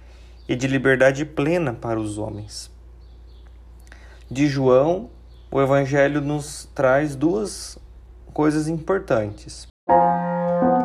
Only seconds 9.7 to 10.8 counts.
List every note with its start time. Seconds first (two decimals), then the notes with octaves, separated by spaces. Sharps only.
9.89 F3 F5 G#5 A#5
10.62 B3